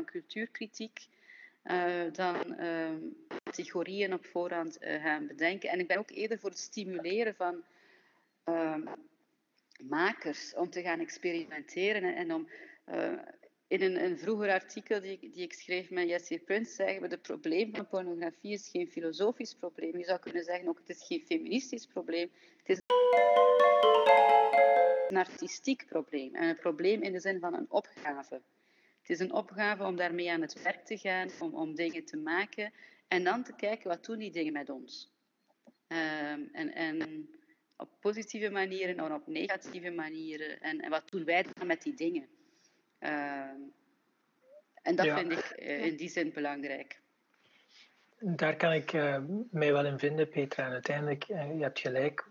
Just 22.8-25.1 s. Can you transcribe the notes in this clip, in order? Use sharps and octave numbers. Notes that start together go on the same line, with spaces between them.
B4 B5
D5 F5
B4 C6
D5 F5 C#6
A4 C6
A#5
C#5 F5 A5
G#5
A4 G#5
C#5 F5
C5